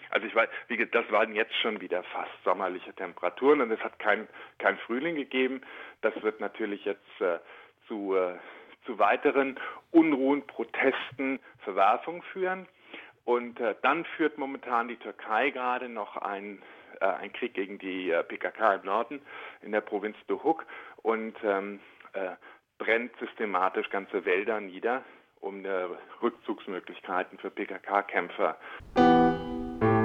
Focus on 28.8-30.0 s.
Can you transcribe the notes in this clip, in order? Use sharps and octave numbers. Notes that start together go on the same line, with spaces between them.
E3 B3 G4
A2 A3 G4